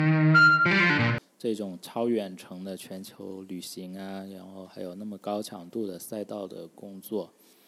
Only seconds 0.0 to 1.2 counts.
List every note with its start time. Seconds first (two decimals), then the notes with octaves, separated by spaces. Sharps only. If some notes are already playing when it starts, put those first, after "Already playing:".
Already playing: D#3
0.34 F6
0.66 F3
0.71 G3
0.80 F3
0.90 D3
0.99 A#2